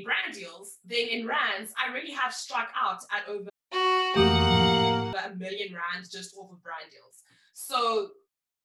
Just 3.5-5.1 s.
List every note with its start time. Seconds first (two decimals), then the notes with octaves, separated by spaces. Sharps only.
3.72 F#4
4.16 F2 E3 A3 A#3 G4 F#5 D#6
4.50 A2 F3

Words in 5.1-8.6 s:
a million rands just off of brand deals. So